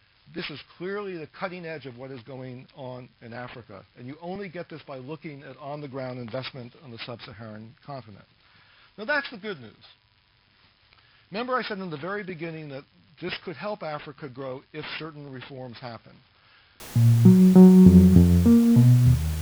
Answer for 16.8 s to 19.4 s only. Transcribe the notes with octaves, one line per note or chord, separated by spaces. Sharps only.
A#2
F#3
F#3
F2
F2
A#3
B2
D#2